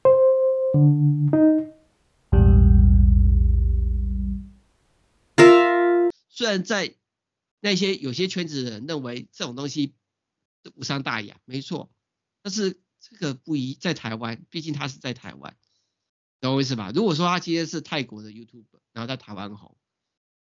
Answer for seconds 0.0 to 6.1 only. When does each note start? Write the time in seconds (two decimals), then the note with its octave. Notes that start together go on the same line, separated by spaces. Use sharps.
0.05 C5
0.74 D3
1.33 D#4
2.32 A#1 E2 G#2 G3
5.38 F4 A#4 E5